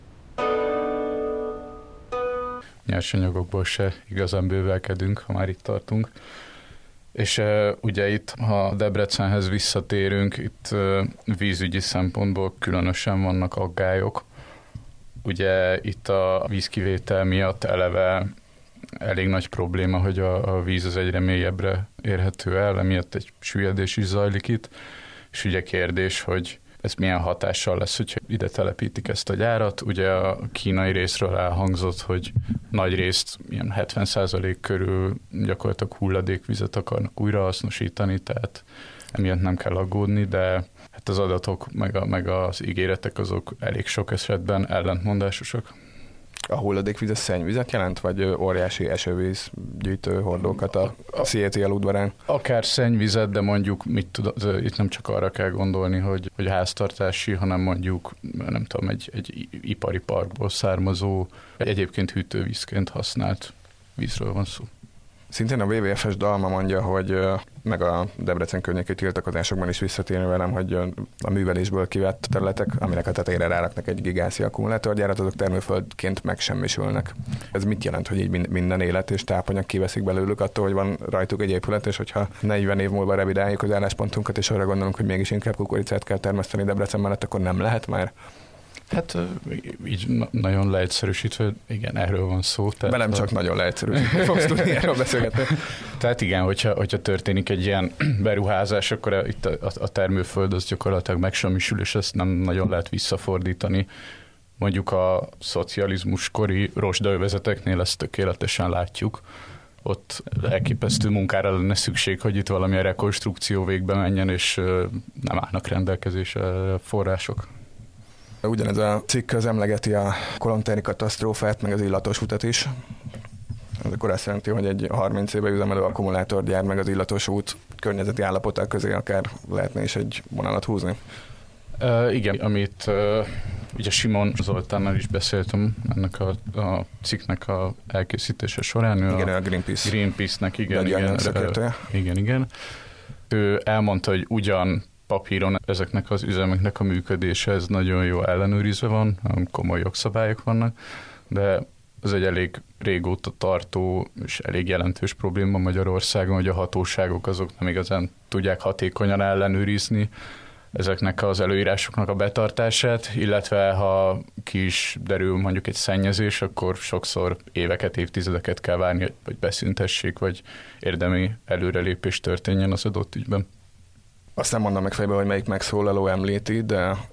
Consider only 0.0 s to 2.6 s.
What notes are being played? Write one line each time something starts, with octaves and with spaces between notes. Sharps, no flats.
B3 D4 D#4 A4
B3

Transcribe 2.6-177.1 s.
nyersanyagokból se igazán bővelkedünk, ha már itt tartunk. És ugye itt, ha Debrecenhez visszatérünk, itt vízügyi szempontból különösen vannak aggályok. Ugye itt a vízkivétel miatt eleve elég nagy probléma, hogy a, a víz az egyre mélyebbre érhető el, emiatt egy süllyedés is zajlik itt, és ugye kérdés, hogy ez milyen hatással lesz, hogyha ide telepítik ezt a gyárat. Ugye a kínai részről elhangzott, hogy nagy részt ilyen 70% körül gyakorlatilag hulladékvizet akarnak újrahasznosítani, tehát emiatt nem kell aggódni, de hát az adatok meg, a, meg az ígéretek azok elég sok esetben ellentmondásosak. A hulladékvíz a szennyvizet jelent, vagy óriási esővíz gyűjtő hordókat a CETL udvarán? Akár szennyvizet, de mondjuk mit tud, itt nem csak arra kell gondolni, hogy, hogy háztartási, hanem mondjuk, nem tudom, egy, egy ipari parkból származó, egyébként hűtővízként használt vízről van szó. Szintén a WWF-es dalma mondja, hogy meg a Debrecen környéki tiltakozásokban is visszatérni velem, hogy a művelésből kivett területek, aminek a tetejére ráraknak egy gigászi akkumulátorgyárat, azok termőföldként megsemmisülnek. Ez mit jelent, hogy így minden élet és tápanyag kiveszik belőlük attól, hogy van rajtuk egy épület, és hogyha 40 év múlva revidáljuk az álláspontunkat, és arra gondolunk, hogy mégis inkább kukoricát kell termeszteni Debrecen mellett, akkor nem lehet már? Hát így nagyon leegyszerűsítve, igen, erről van szó. Tehát Velem csak a... nagyon leegyszerűsítve fogsz tudni erről beszélgetni. Tehát igen, hogyha, hogyha történik egy ilyen beruházás, akkor itt a, a termőföld az gyakorlatilag megsemmisül, és ezt nem nagyon lehet visszafordítani. Mondjuk a szocializmus kori rosdaövezeteknél ezt tökéletesen látjuk. Ott elképesztő munkára lenne szükség, hogy itt valamilyen rekonstrukció végbe menjen, és nem állnak rendelkezésre források. Ugyanez a cikk az emlegeti a kolontári katasztrófát, meg az illatos utat is. Ez akkor azt jelenti, hogy egy 30 éve üzemelő akkumulátorgyár, meg az illatos út környezeti állapotál közé akár lehetne is egy vonalat húzni. Uh, igen, amit uh, ugye Simon Zoltánnal is beszéltem ennek a, a cikknek a elkészítése során. Igen, a, a Greenpeace. Greenpeace-nek, igen, igen, igen, igen, igen. Ő elmondta, hogy ugyan papíron ezeknek az üzemeknek a működése ez nagyon jó ellenőrizve van, komoly jogszabályok vannak, de ez egy elég régóta tartó és elég jelentős probléma Magyarországon, hogy a hatóságok azok nem igazán tudják hatékonyan ellenőrizni ezeknek az előírásoknak a betartását, illetve ha ki is derül mondjuk egy szennyezés, akkor sokszor éveket, évtizedeket kell várni, hogy beszüntessék, vagy érdemi előrelépés történjen az adott ügyben. Azt nem mondom meg fejbe, hogy melyik megszólaló említi, de